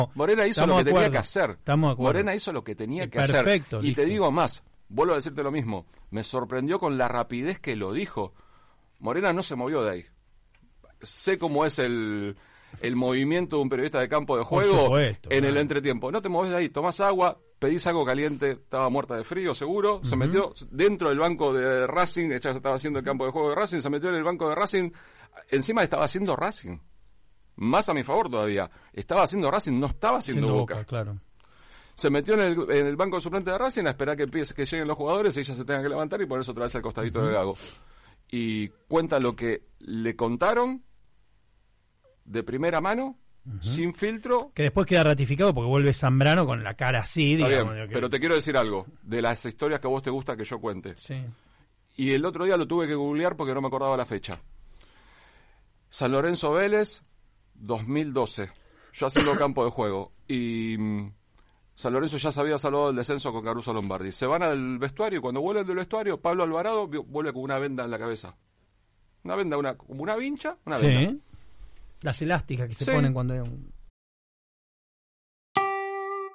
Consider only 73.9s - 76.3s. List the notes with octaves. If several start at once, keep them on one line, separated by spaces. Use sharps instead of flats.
G4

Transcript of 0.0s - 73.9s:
lo- Morena hizo Estamos lo que tenía que hacer. Estamos de acuerdo. Morena hizo lo que tenía que hacer. perfecto, Y te digo más, vuelvo a decirte lo mismo. Me sorprendió con la rapidez que lo dijo. Morena no se movió de ahí. Sé cómo es el, el movimiento de un periodista de campo de juego supuesto, en el entretiempo. No te mueves de ahí, tomás agua, pedís algo caliente, estaba muerta de frío, seguro. Se metió dentro del banco de Racing, ella estaba haciendo el campo de juego de Racing, se metió en el banco de Racing. Encima estaba haciendo Racing. Más a mi favor todavía. Estaba haciendo Racing, no estaba haciendo Boca. Boca, claro. Se metió en el, en el banco de suplente de Racing a esperar que, empiece- que lleguen los jugadores y ella se tenga que levantar y ponerse otra vez al costadito de Gago. Y cuenta lo que le contaron de primera mano, sin filtro. Que después queda ratificado porque vuelve Zambrano con la cara así, digamos. bien, que- pero te quiero decir algo de las historias que a vos te gusta que yo cuente. Sí. Y el otro día lo tuve que googlear porque no me acordaba la fecha. San Lorenzo Vélez, 2012. Yo haciendo campo de juego. Y mm, San Lorenzo ya se había salvado del descenso con Caruso Lombardi. Se van al vestuario y cuando vuelven del vestuario, Pablo Alvarado vuelve con una venda en la cabeza. Una venda, una, como una vincha, una venda. Sí. Las elásticas que se Sí. ponen cuando hay un